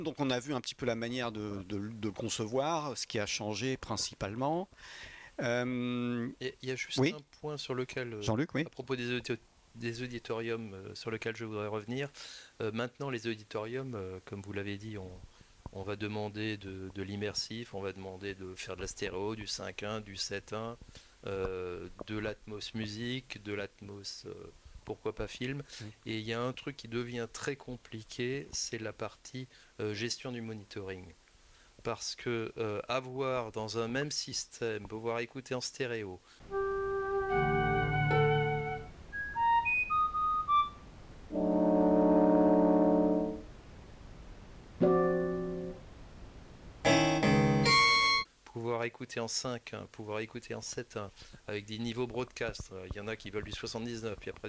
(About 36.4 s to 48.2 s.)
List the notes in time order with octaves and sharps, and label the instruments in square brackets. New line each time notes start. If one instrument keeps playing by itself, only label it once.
[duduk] G4
[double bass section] A1 D3 [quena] F#5
[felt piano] A4
[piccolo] G#6
A#5
D#7
D#6
D#6
D6
[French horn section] F#3 A3 D4 D#4
[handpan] F3 C4 F#4 D5
[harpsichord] D#3 C#4 E4
C#2 D#3
[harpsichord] A#4 [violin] C#6 C7